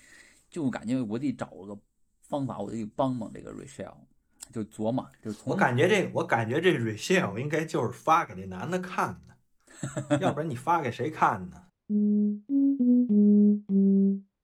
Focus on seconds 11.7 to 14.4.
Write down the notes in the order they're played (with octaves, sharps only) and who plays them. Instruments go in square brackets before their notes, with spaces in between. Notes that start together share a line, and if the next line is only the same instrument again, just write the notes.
[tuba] G#3
C#4
B3
G#3
G3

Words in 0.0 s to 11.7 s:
就感觉我得找个 方法，我得帮帮这个 Rachel，就琢磨，就从我感觉这，我感觉这 Rachel 应该就是发给那男的看的。要不然你发给谁看呢？